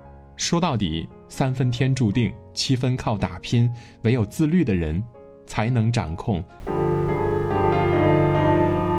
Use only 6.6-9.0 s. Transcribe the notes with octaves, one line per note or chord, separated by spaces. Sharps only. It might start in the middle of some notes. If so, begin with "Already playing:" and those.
G2 D3 F3 G4
G2 D3 F3 G#4
G2 D3 F3 G4
F4
G2 D3 F3 D#4
G2 F3 D#4
F3